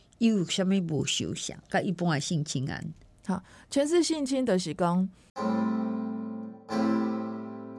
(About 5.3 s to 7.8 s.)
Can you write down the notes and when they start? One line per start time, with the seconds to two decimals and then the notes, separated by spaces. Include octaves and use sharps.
5.36 A2 G3 C4
6.69 A2 G3 C4 E4 G4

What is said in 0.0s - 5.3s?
伊有啥物无受想，甲一般诶性侵案，好，权势性侵就是讲。